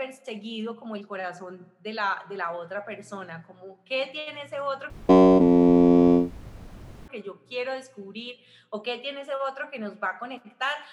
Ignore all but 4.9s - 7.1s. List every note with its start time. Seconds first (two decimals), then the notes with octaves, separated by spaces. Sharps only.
5.09 F#2
5.40 F2